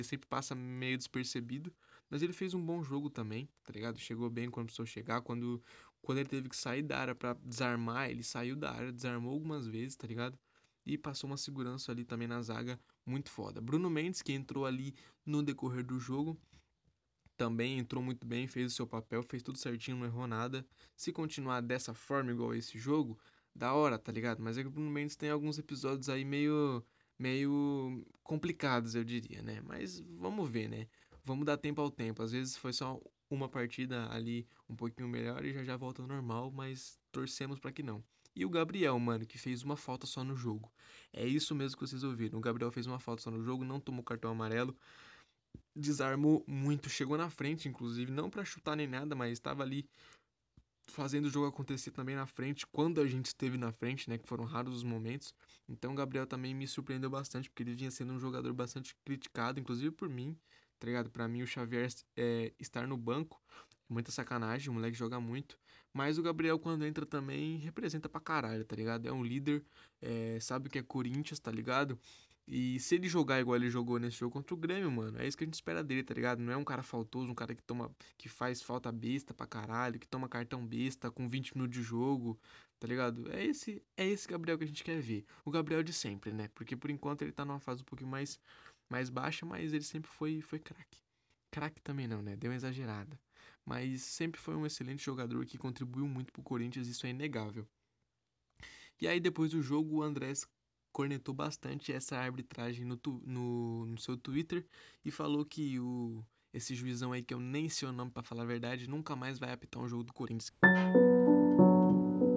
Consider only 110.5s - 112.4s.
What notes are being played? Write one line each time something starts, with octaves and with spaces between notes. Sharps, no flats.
F#3 A6
B3
D4
F#3
F#3
B3